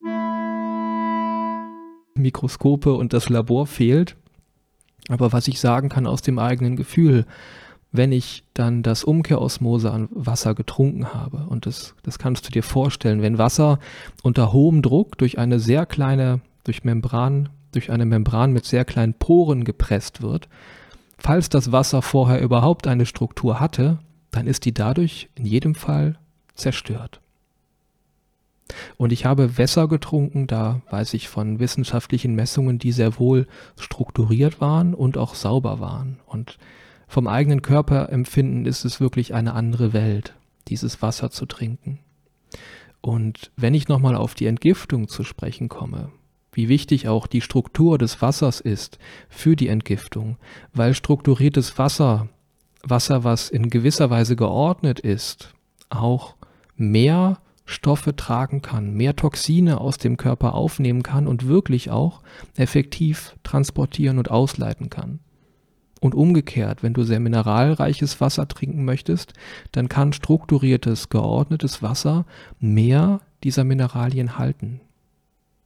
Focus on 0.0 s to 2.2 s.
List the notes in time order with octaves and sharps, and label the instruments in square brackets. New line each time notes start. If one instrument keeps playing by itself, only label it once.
[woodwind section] A3 E4